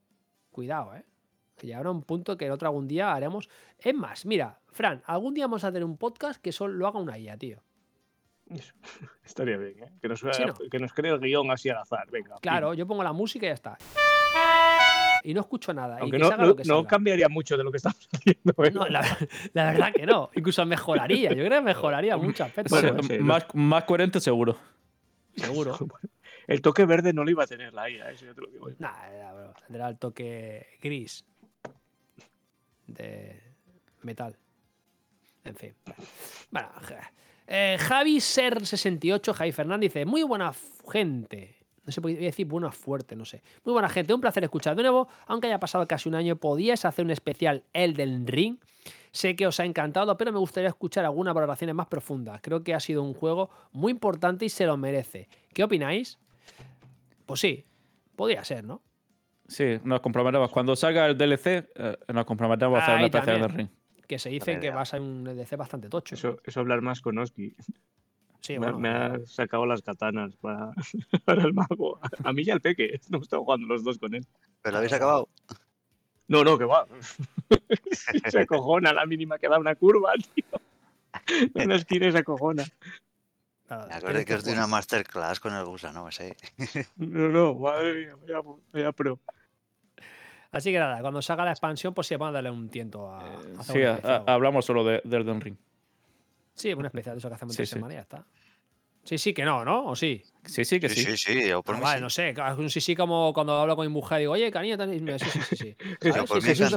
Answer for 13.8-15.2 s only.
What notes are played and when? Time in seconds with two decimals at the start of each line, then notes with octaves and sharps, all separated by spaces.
13.97 D5
14.35 E4
14.79 F#5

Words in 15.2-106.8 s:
Y no escucho nada. y Aunque que no, no- lo que no salga. cambiaría mucho de lo que estamos haciendo. ¿eh? No, la, la verdad que no. Incluso mejoraría. Yo creo que mejoraría muchos aspectos. Bueno, ¿eh? sí, más, más coherente seguro. Seguro. El toque verde no lo iba a tener la IA, eso te lo digo. bro, tendrá el toque gris de metal. En fin. Bueno, eh, Javi Ser 68, Javi Fernández dice: Muy buena gente. No sé, podría decir buena fuerte, no sé. Muy buena gente, un placer escuchar de nuevo. Aunque haya pasado casi un año, podías hacer un especial Elden Ring. Sé que os ha encantado, pero me gustaría escuchar algunas valoraciones más profundas. Creo que ha sido un juego muy importante y se lo merece. ¿Qué opináis? Pues sí, podría ser, ¿no? Sí, nos comprometemos. Cuando salga el DLC, eh, nos comprometemos a hacer una especial de también. ring. Que se dice que va a ser un DLC bastante tocho. Eso, eso hablar más con Oski. sí, me, bueno, me ha sacado las katanas para, para el mago. A mí y al peque. No estado jugando los dos con él. ¿Pero lo habéis acabado? No, no, que va. se acojona la mínima que da una curva, tío. En una esquina acojona. claro, Me acuerdo tienes que os di una masterclass con el gusano ese. No, no, madre mía, vaya, vaya pro. Así que nada, cuando salga la expansión, pues sí, vamos a darle un tiento a. a hacer Eh, Sí, un a- a- hablamos solo de, de Elden Ring. Sí, un especial de eso que hacemos Sí, sí. semana y ya está. Sí, sí, que no, ¿no? ¿O sí? Sí, sí, que sí. Sí, sí, sí, por Ah, mí vale, sí. no sé. un sí, sí, como cuando hablo con mi mujer, digo, oye, cariño, tan- sí, sí, sí, sí. Pero por Sí, mí sí, Jesús a...